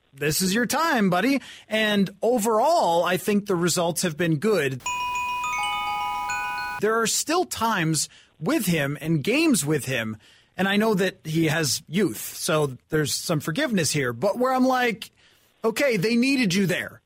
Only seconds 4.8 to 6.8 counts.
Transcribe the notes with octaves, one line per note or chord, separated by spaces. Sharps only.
B5 D#7
B5
B5 D#7
B5
D#6 D#7
C#7
G#5 F#7
D#6
G#5
B5
B5
F#6 D#7
B5
F#6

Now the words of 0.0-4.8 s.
This is your time, buddy. And overall, I think the results have been good.